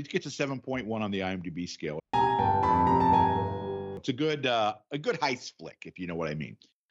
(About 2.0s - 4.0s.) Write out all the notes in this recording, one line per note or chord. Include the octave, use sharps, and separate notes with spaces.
C3 G#5 A#5
G1 G5 A5
F2 A5 B5
C3 A#5
A5
G1 G#5 A#5
G1
G3